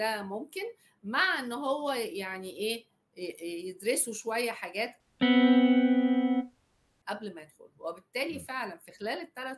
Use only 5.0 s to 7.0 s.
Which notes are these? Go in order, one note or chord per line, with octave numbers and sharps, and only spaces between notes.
B3 C4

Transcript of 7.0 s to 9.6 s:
قبل ما يدخلوا. وبالتالي فعلا في خلال الثلاث